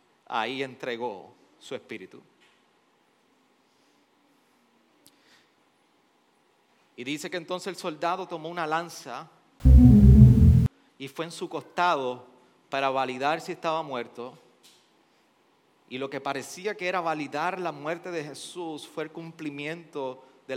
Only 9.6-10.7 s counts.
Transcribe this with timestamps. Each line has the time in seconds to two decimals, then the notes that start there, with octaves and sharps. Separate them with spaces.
9.65 C2 C4
9.78 B3
9.84 B2
9.90 G#3
10.03 C2 G3
10.15 A3
10.21 B2
10.27 A3
10.40 E2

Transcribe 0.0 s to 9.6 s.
ahí entregó su espíritu. Y dice que entonces el soldado tomó una lanza